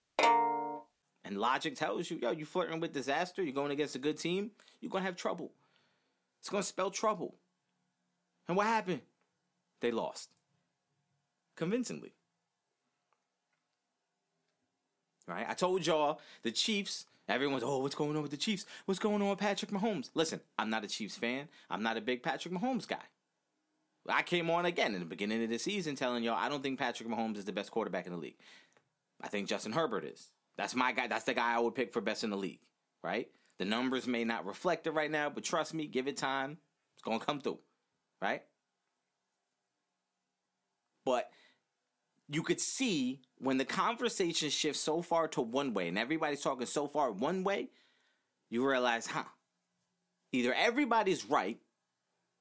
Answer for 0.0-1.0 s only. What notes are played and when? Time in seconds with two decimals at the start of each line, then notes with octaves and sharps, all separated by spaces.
0.19 D3 A#3